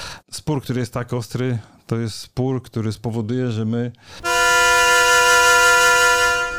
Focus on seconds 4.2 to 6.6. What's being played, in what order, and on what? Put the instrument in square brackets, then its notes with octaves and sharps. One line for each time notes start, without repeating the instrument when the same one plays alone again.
[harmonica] F4 B4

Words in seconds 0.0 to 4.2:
spór, który jest tak ostry, to jest spór, który spowoduje, że my,